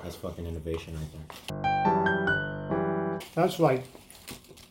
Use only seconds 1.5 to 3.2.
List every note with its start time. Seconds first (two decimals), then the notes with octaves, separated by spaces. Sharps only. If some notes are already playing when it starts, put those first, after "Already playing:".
Already playing: G1
1.64 G5
1.85 F#2 E3 G3 A5
2.06 G6
2.27 G1 F#6
2.70 F#2 E3 G3